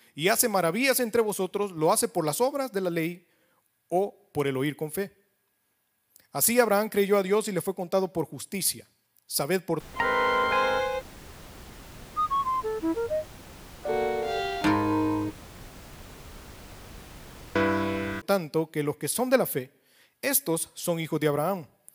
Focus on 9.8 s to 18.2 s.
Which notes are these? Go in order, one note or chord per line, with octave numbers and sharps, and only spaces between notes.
G#3 C4 A#4 B4 A#5 C6
B4 C5 G#5
D#6
C#6
C6
A4
E4
A#4
D#5
A#3 F#4 A4 D5
G4 F5
G#2 D#4 A#4 A5 B5 C6
G2 E4 B4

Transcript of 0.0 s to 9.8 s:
y hace maravillas entre vosotros, lo hace por las obras de la ley o por el oír con fe. Así Abraham creyó a Dios y le fue contado por justicia. Sabed, por